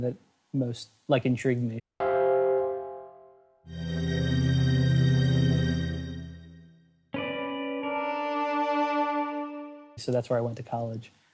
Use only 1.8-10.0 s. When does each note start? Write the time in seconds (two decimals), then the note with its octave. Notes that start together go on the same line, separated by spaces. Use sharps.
2.00 G4 C5 E5 F5 G#5
3.63 E2 C3 G6 A#6
7.14 C#4 B4 D5
7.83 D4 A#4